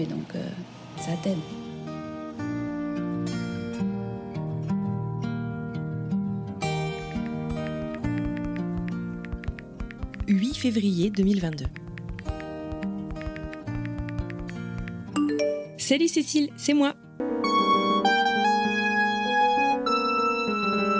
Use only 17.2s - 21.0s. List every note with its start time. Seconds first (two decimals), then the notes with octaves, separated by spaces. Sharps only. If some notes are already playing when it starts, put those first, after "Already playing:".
Already playing: B3 C#4 D#4
17.29 A#3
17.44 G#3 C#6
17.59 G3
17.74 G3
17.90 G#3
18.04 A#3 G5
18.25 A#3 G5
18.35 G#3
18.44 G#5
18.65 G#3
19.25 B3
19.41 B3
19.57 C#4
19.71 B3
19.86 A#3 E6
20.17 A#3
20.47 G#3
20.63 G3
20.73 G#3
20.78 G3